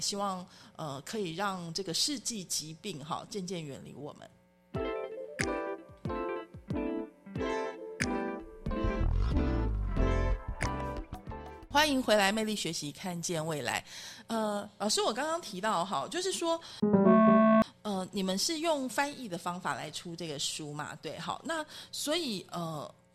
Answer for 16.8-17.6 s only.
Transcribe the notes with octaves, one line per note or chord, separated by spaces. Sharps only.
G#3
G3
F#3 A3
G3